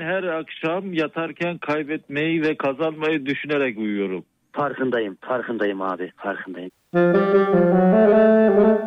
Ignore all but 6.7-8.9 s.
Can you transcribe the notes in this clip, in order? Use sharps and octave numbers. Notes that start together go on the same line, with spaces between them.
F3
G3
G3
F3
F#3
A3
G#3
A3
G3
G#3
A3